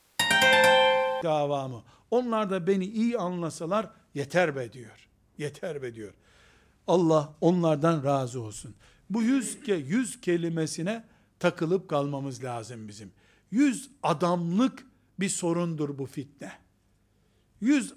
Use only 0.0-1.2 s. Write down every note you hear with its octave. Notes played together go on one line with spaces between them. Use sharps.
A#5
G5
C5
A5
G5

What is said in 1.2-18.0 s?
davamı. Onlar da beni iyi anlasalar yeter be diyor. Yeter be diyor. Allah onlardan razı olsun. Bu yüz, ke, yüz kelimesine takılıp kalmamız lazım bizim. Yüz adamlık bir sorundur bu fitne. Yüz